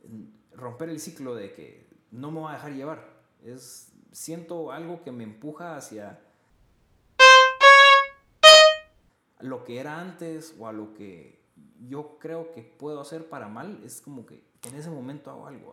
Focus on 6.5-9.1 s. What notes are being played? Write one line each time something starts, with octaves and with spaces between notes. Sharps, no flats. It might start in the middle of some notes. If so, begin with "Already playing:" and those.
C5
C#5
D#5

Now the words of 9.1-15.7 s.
lo que era antes o a lo que yo creo que puedo hacer para mal, es como que en ese momento hago algo